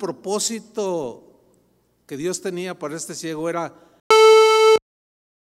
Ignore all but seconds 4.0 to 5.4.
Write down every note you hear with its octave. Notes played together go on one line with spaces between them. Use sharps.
A4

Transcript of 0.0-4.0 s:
propósito que Dios tenía para este ciego era